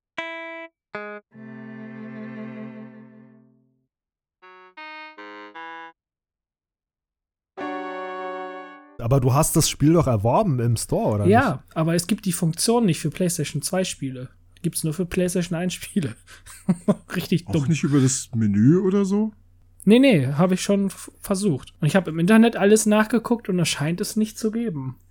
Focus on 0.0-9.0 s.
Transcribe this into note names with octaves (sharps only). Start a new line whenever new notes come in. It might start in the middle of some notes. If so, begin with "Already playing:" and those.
E4
G#3
C3 A3
F#3
D#4
G#2
E3
F#3 D4 G4 C#5 F#5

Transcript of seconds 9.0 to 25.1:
Aber du hast das Spiel doch erworben im Store, oder Ja, aber es gibt die Funktion nicht für PlayStation 2 Spiele. Gibt's nur für PlayStation 1 Spiele. Richtig auch dumm. nicht über das Menü oder so? Nee, nee, habe ich schon versucht. Und ich habe im Internet alles nachgeguckt und da scheint es nicht zu geben.